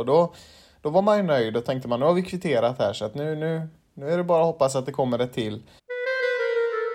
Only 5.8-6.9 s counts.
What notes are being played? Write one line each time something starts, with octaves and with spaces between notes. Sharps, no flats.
B4
C5
B4
A#4
A#4
A4